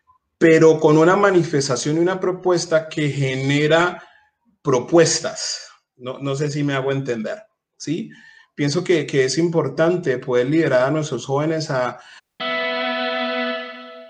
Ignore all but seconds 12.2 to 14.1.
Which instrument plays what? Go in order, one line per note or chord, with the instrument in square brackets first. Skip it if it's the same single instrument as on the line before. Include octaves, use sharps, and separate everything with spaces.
[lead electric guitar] B3 [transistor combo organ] E5